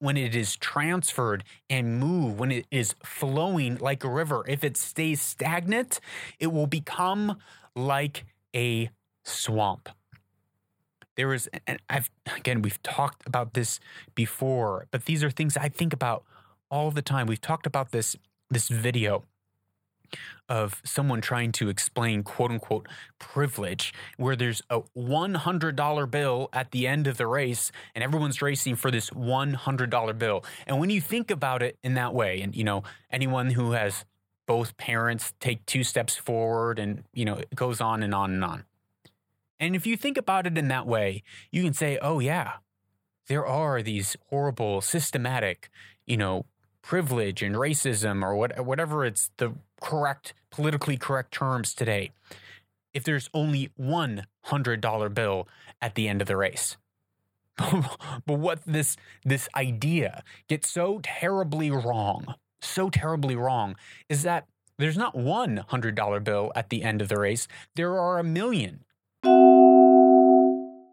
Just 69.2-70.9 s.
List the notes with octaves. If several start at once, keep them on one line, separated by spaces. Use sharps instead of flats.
C4 F#4 E5 F#5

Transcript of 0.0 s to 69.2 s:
when it is transferred and moved, when it is flowing like a river. If it stays stagnant, it will become like a swamp. There is, and I've again, we've talked about this before, but these are things I think about all the time. We've talked about this this video of someone trying to explain quote unquote privilege, where there's a $100 bill at the end of the race and everyone's racing for this $100 bill. And when you think about it in that way, and you know, anyone who has both parents take two steps forward and, you know, it goes on and on and on. And if you think about it in that way, you can say, oh, yeah, there are these horrible, systematic, you know, privilege and racism or what, whatever it's the correct, politically correct terms today, if there's only one hundred dollar bill at the end of the race. but what this this idea gets so terribly wrong, so terribly wrong, is that there's not one hundred dollar bill at the end of the race. There are a million.